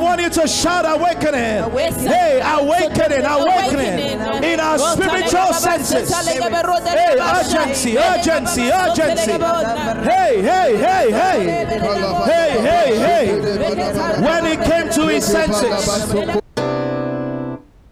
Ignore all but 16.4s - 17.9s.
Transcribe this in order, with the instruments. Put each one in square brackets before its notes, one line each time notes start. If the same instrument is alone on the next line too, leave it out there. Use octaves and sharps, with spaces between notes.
[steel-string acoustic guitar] C3 B3 D4 E4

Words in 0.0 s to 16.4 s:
want you to shout awakening. Hey, awakening, awakening in our spiritual senses. Hey, urgency, urgency, urgency. Hey, hey, hey, hey. Hey, hey, hey. When he came to his senses,